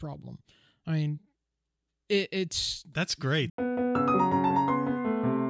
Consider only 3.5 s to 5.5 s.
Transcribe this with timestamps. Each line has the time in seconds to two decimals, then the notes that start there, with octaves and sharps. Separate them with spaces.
3.58 B3
3.77 B3
3.95 C#3 E6
4.08 D#6
4.14 F#3
4.19 A#5
4.31 C#3 A#5
4.44 A5
4.50 C#3
4.56 A#5
4.68 B3 C6
4.87 B3
5.05 A3
5.23 C3